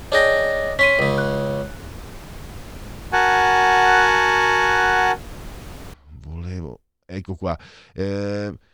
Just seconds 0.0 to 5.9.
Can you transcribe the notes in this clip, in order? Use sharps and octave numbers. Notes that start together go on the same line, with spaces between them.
D4 G#4 C#5 D#5 G5 A#6
C#4 C6 B6 D#7
C#2 C#3
F#6
F#4 A#4 F#5 G#5 A5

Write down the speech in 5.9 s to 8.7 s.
volevo, ecco qua. Eh,